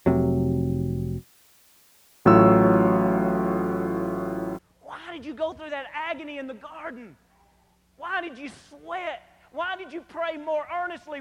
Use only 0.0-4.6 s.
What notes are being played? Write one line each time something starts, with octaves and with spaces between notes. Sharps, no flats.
F1 C3 F#3
A1 A2 F#3 F4 C#5 E6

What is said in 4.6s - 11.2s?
why did you go through that agony in the garden? Why did you sweat? Why did you pray more earnestly?